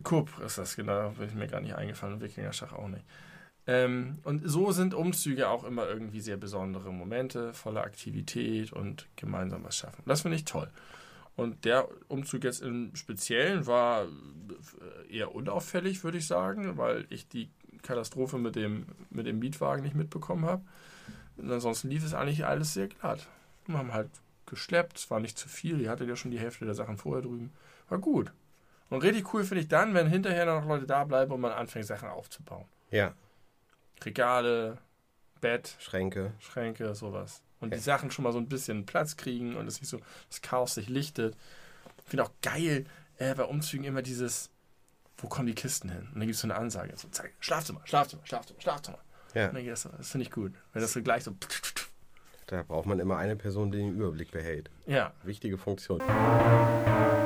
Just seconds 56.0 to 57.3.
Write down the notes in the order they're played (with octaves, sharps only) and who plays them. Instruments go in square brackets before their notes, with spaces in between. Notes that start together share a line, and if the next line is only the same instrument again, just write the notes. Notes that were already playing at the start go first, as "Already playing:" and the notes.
Already playing: [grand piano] C4
[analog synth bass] A2 [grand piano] C#4
[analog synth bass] A#2 [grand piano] D4
[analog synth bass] A#2 [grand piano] E4
[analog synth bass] A2 [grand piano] D#4
[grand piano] D4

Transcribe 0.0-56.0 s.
Kupp ist das, genau, ist mir gar nicht eingefallen und Wikinger-Schach auch nicht. Ähm, und so sind Umzüge auch immer irgendwie sehr besondere Momente, voller Aktivität und gemeinsam was schaffen. Das finde ich toll. Und der Umzug jetzt im Speziellen war eher unauffällig, würde ich sagen, weil ich die Katastrophe mit dem, mit dem Mietwagen nicht mitbekommen habe. Ansonsten lief es eigentlich alles sehr glatt. Wir haben halt geschleppt, es war nicht zu viel, ihr hattet ja schon die Hälfte der Sachen vorher drüben. War gut. Und richtig cool finde ich dann, wenn hinterher noch Leute da bleiben und man anfängt, Sachen aufzubauen. Ja. Regale, Bett, Schränke. Schränke, sowas. Und Okay. die Sachen schon mal so ein bisschen Platz kriegen und es nicht so, das Chaos sich lichtet. Ich finde auch geil äh, bei Umzügen immer dieses, wo kommen die Kisten hin? Und dann gibt es so eine Ansage, so zack, Schlafzimmer, Schlafzimmer, Schlafzimmer, Schlafzimmer. Ja. Und dann geht das, das finde ich gut. Wenn das so gleich so, Da braucht man immer eine Person, die den Überblick behält. ja, Wichtige Funktion.